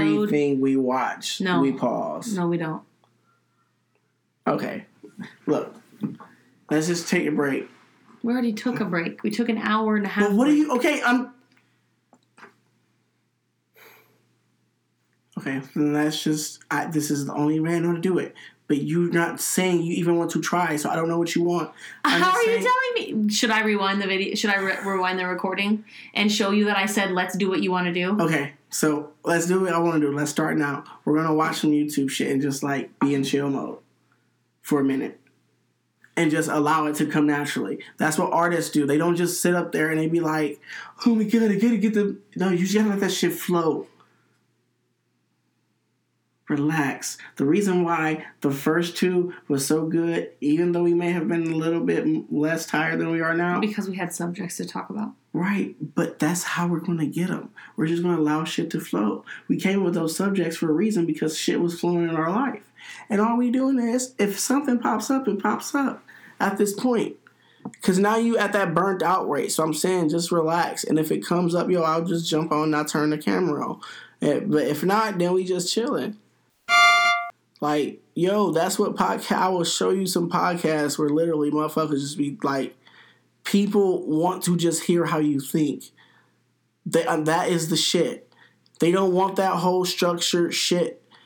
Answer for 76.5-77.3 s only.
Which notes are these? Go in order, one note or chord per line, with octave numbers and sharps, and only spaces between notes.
F5 D6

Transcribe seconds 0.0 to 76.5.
Everything we watch, No. we pause. No, we don't. Okay, look, let's just take a break. We already took a break. We took an hour and a half. But what are you? Okay, I'm. Okay, then that's just. I, this is the only way I know to do it. But you're not saying you even want to try. So I don't know what you want. I'm How are saying- you telling me? Should I rewind the video? Should I re- rewind the recording and show you that I said, "Let's do what you want to do"? Okay, so let's do what I want to do. Let's start now. We're gonna watch some YouTube shit and just like be in chill mode for a minute. And just allow it to come naturally. That's what artists do. They don't just sit up there and they be like, "Oh my god, I gotta get the." No, you just gotta let that shit flow. Relax. The reason why the first two was so good, even though we may have been a little bit less tired than we are now, Because we had subjects to talk about. Right, but that's how we're going to get them. We're just going to allow shit to flow. We came up with those subjects for a reason because shit was flowing in our life. And all we doing is, if something pops up, it pops up at this point. Because now you at that burnt out rate. So I'm saying just relax. And if it comes up, yo, I'll just jump on and I'll turn the camera on. Eh, But if not, then we just chilling.